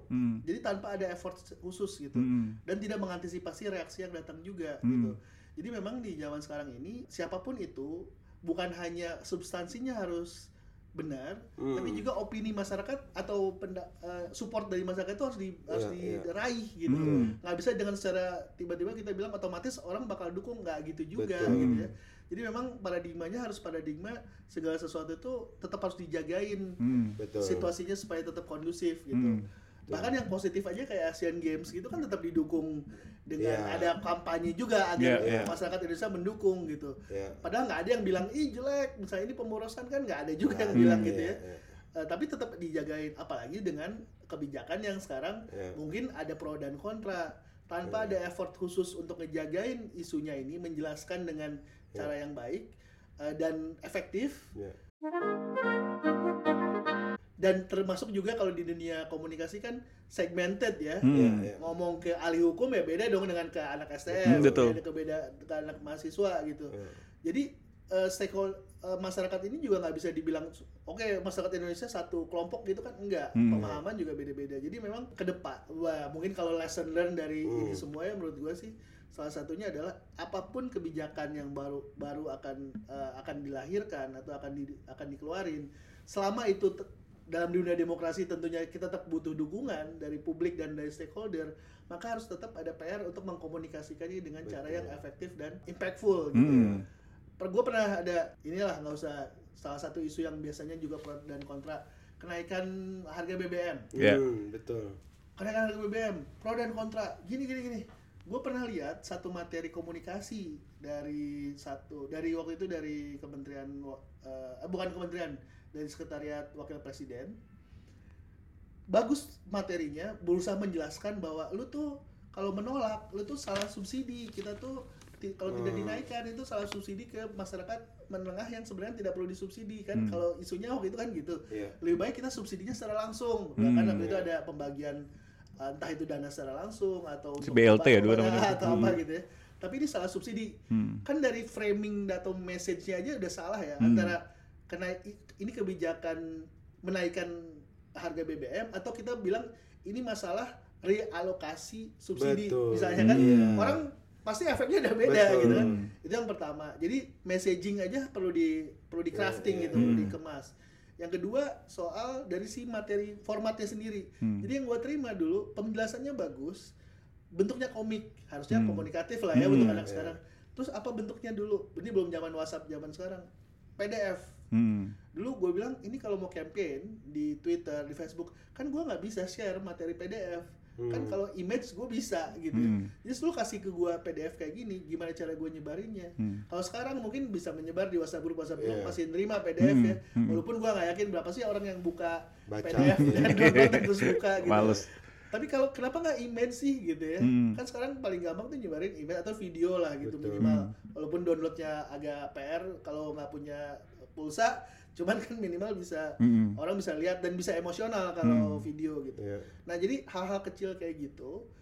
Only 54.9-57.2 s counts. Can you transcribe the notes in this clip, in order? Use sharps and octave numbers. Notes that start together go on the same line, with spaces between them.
D#4
F4
D#3 G#3 C4 G#4
C5
A#2 G#3 C4 A#4
A#2 G#3 C4 D#4
F4
A#2 G#3 C4 D#4
F4
G#4
A#2 G#3 C4 D#4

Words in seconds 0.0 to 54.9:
hmm, Jadi tanpa ada effort khusus gitu, hmm, dan tidak mengantisipasi reaksi yang datang juga Hmm. gitu. Jadi memang di zaman sekarang ini siapa pun itu bukan hanya substansinya harus benar, Hmm. tapi juga opini masyarakat atau penda- eh, support dari masyarakat itu harus di harus Iya, diraih gitu. Hmm. Nggak bisa dengan secara tiba-tiba kita bilang otomatis orang bakal dukung nggak gitu juga Betul. gitu ya. Jadi memang paradigmanya harus paradigma segala sesuatu itu tetap harus dijagain hmm. Betul. situasinya supaya tetap kondusif gitu. Hmm. Bahkan yang positif aja kayak Asian Games gitu kan tetap didukung dengan Iya. ada kampanye juga agar Iya, iya. masyarakat Indonesia mendukung gitu. Iya. Padahal nggak ada yang bilang ih jelek, misalnya ini pemborosan kan nggak ada juga yang Hmm, bilang iya, gitu ya. iya. Eh, tapi tetap dijagain apalagi dengan kebijakan yang sekarang Iya. mungkin ada pro dan kontra tanpa ada effort khusus untuk ngejagain isunya ini menjelaskan dengan cara yang baik eh, dan efektif Iya.